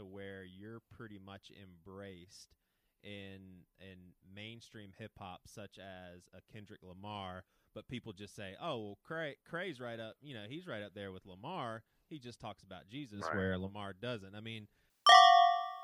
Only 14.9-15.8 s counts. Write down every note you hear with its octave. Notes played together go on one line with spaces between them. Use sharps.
F5 F#5 C#6 D6